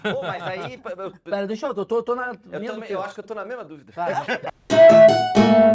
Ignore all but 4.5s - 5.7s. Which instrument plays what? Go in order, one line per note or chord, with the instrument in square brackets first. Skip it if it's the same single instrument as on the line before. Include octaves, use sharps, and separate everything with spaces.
[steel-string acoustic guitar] C3 D#4 E4
D#3 A3 E5
F#5
G#2 A3 A#3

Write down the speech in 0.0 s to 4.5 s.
Pô, mas aí. Pera, deixa eu, eu tô, tô na eu acho que eu tô na mesma dúvida. Vai,